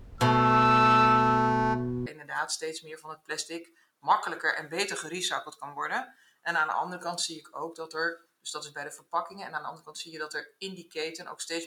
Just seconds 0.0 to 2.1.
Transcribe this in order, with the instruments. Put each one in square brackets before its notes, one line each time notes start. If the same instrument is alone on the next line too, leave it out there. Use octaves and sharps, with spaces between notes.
[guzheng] B2 [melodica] A3 [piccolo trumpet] E6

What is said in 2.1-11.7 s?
inderdaad steeds meer van het plastic makkelijker en beter gerecycled kan worden. En aan de andere kant zie ik ook dat er, dus dat is bij de verpakkingen, en aan de andere kant zie je dat er in die keten ook steeds